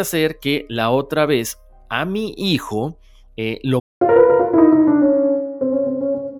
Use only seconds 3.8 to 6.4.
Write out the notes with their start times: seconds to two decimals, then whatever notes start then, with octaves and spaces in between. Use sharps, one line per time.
4.01 F4
4.09 A#4
4.16 B4
4.30 A#4
4.39 F4
4.53 E4
4.58 D#4
4.72 D#4
4.87 D4
5.01 C#4
5.61 C4
5.72 C#4
5.86 C4
6.01 C#4
6.14 C#4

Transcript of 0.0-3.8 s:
ser que la otra vez a mi hijo eh, lo